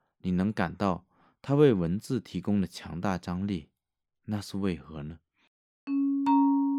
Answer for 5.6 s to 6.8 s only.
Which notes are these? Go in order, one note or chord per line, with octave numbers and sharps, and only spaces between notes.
C#4
C#4 A#5